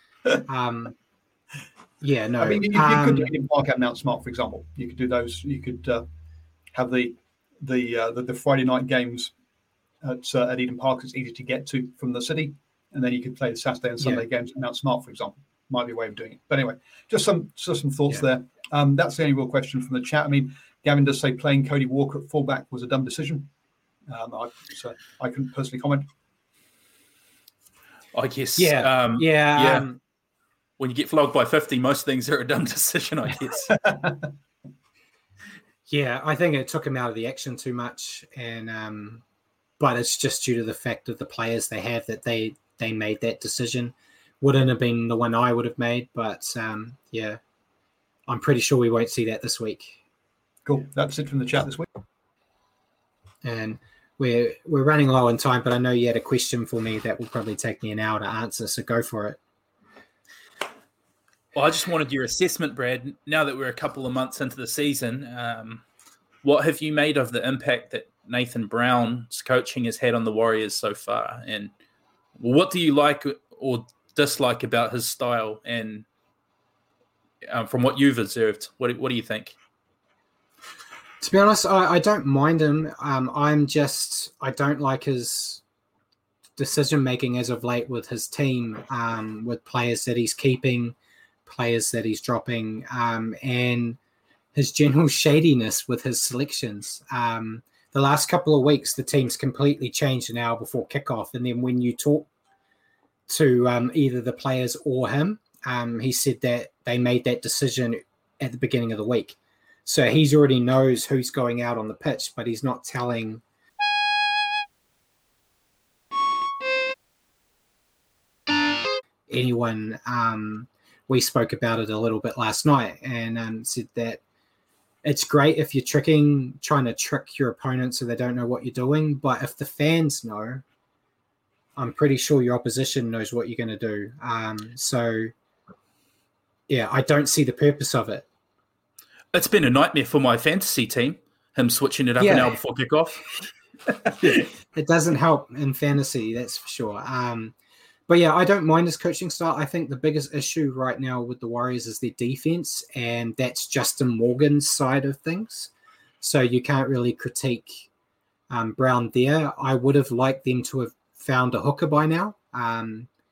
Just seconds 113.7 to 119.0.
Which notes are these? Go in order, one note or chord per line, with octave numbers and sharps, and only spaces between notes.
G#5
C#6
C5
D4 D5 A#5
G#4 C5